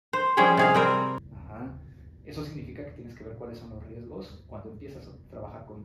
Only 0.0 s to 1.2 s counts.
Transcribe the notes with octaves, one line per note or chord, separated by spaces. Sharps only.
C5
F3 G3 C#4 G#4 G5
C3 G#4 F5
G3 C4 A#4